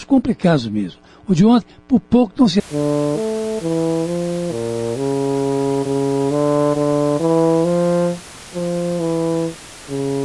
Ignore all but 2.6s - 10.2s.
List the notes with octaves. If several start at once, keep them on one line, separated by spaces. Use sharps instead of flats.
D3
A3
E3
F3
A#2
C#3
C#3
D3
D3
E3
F3
F3
E3
C#3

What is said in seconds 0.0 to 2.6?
complicados mesmo. O de ontem, por pouco, não se